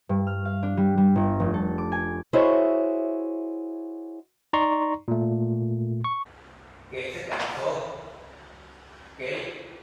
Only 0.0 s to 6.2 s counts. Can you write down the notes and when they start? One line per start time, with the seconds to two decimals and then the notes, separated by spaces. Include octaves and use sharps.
0.09 G2
0.27 F6
0.45 F5
0.63 D4
0.77 G3
0.98 G3
1.16 G1
1.40 F1
1.54 A4
1.78 D6
1.92 G#5
2.33 E4 F#4 G#4 C5 C#5 D#5
4.53 D#4 D5 A#5 C6 C#6
5.08 A#2 A3
6.04 C#6